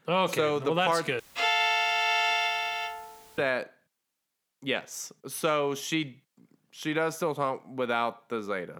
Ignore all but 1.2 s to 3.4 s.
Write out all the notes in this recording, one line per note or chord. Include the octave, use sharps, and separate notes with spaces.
A4 F5